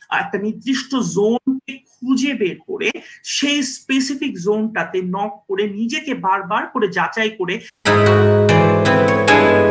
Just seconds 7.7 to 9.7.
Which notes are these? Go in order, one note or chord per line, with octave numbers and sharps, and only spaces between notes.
G#2 D#4 E4 B5
F#4
E3 C5 D5
B3 C4 E4
C#5
G2 G#3 B3 E4 G#5 A5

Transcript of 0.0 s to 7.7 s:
একটা নির্দিষ্ট জোনকে খুঁজে বের করে সেই স্পেসিফিক জোনটাতে নক করে নিজেকে বারবার করে যাচাই করে,